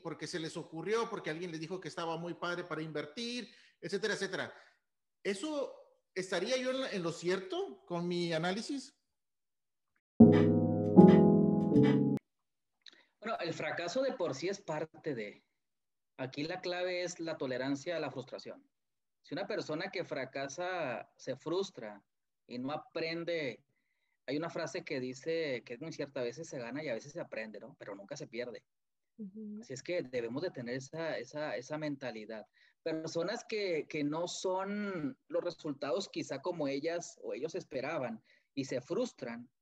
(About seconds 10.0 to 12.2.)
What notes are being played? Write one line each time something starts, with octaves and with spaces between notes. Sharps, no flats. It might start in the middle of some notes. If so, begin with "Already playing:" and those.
G#2 E3 B3
F#2 E3 G#3 B3 F#4
C#3 G#3 B3 D4 A4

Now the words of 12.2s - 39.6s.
Bueno, el fracaso de por sí es parte de. Aquí la clave es la tolerancia a la frustración. Si una persona que fracasa se frustra y no aprende, hay una frase que dice que es muy cierta, a veces se gana y a veces se aprende, ¿no? Pero nunca se pierde. Así es que debemos de tener esa, esa, esa mentalidad. Personas que, que, no son los resultados quizá como ellas o ellos esperaban y se frustran